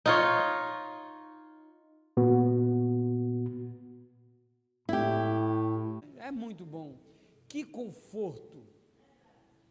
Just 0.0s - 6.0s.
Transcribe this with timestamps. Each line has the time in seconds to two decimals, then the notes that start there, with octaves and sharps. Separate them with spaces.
0.06 D#4 F4 C#5
2.17 A#2 B3 F#4
4.89 A2 E4 G4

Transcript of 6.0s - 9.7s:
é muito bom. Que conforto.